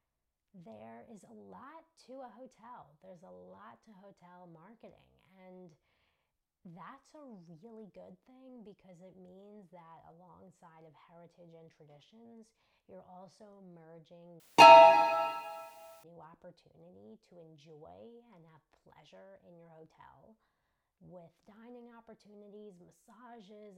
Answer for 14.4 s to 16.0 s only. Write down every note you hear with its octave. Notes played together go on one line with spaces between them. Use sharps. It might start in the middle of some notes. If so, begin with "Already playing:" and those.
E5 G#5 A#5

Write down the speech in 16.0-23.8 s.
new opportunity to enjoy and have pleasure in your hotel with dining opportunities, massages,